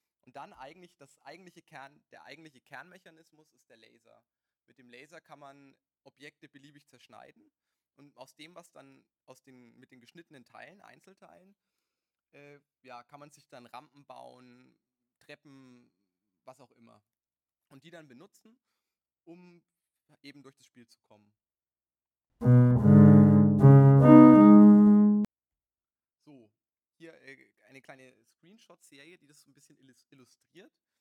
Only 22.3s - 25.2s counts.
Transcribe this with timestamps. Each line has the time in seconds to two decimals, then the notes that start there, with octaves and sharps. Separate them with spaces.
22.43 B2
22.80 G#2 D3
23.60 C#3
24.01 B3 D#4
24.39 G#3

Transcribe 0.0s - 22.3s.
Und dann eigentlich das eigentliche Kern, der eigentliche Kernmechanismus ist der Laser. Mit dem Laser kann man Objekte beliebig zerschneiden und aus dem, was dann aus den mit den geschnittenen Teilen, Einzelteilen, äh, ja, kann man sich dann Rampen bauen, Treppen, was auch immer. Und die dann benutzen, um eben durch das Spiel zu kommen.